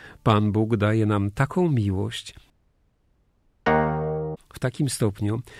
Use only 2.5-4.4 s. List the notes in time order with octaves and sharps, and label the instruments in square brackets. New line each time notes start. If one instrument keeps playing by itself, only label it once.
[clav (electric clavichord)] D#2 D#3 A#3 F#5 A#5